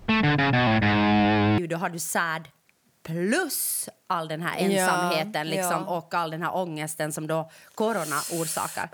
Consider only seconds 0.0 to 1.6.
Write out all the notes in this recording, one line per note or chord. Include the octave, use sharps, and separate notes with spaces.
A3
D3
C#3
B2
A2
G#2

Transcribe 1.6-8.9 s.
ju, då har du sad plus all den här Ja, ensamheten liksom, ja. och all den här ångesten som då corona orsakar.